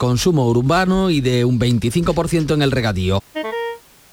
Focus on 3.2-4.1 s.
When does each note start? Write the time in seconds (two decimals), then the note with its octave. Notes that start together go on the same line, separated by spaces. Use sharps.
3.36 D#4
3.44 A3
3.52 A#4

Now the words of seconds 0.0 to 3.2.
consumo urbano y de un 25% en el regadío.